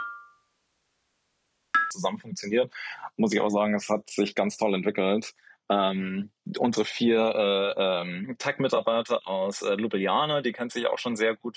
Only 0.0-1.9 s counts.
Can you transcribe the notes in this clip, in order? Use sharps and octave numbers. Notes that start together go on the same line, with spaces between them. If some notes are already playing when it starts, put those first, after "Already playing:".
Already playing: D6 F6
E6 G#6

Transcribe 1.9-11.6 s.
zusammen funktioniert. Muss ich auch sagen, es hat sich ganz toll entwickelt. Ähm, unsere vier äh, ähm, Tech-Mitarbeiter aus äh, Ljubljana, die kennt sich auch schon sehr gut